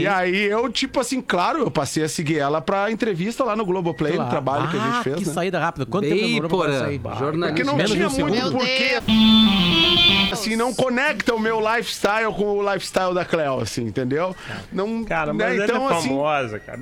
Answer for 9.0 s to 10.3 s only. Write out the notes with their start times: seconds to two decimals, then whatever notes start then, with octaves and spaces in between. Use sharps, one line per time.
9.09 A3
9.46 G3
9.59 F3
9.72 E4
9.83 F4
9.97 F4
10.09 G3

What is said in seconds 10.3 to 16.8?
assim, não conecta o meu lifestyle com o lifestyle da Cleo, assim, entendeu? Não, Cara, né, mas então, ela é assim, famosa, cara.